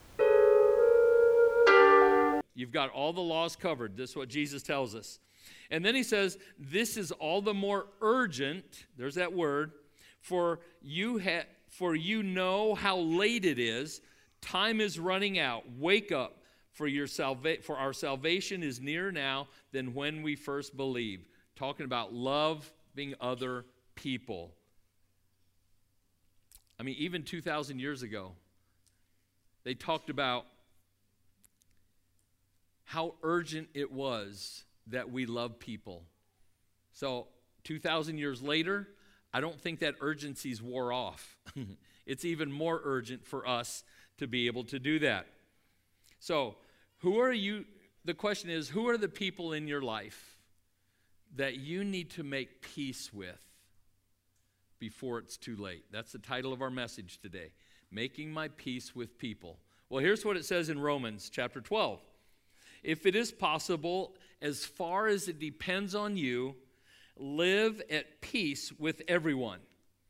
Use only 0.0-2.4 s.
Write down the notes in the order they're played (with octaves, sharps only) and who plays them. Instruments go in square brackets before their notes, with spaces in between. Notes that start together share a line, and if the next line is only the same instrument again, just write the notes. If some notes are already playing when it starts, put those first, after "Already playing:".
[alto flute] G#4 [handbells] A4 B4 C#5
[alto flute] A#4
[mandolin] D4 G4 F6
[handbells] F#5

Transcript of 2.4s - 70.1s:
You've got all the laws covered. This is what Jesus tells us. And then he says, This is all the more urgent, there's that word, for you, ha- for you know how late it is. Time is running out. Wake up, for, your salva- for our salvation is nearer now than when we first believed. Talking about loving other people. I mean, even 2,000 years ago, they talked about how urgent it was that we love people. So, 2,000 years later, I don't think that urgency's wore off. it's even more urgent for us to be able to do that. So, who are you? The question is who are the people in your life that you need to make peace with before it's too late? That's the title of our message today Making My Peace with People. Well, here's what it says in Romans chapter 12. If it is possible, as far as it depends on you, live at peace with everyone.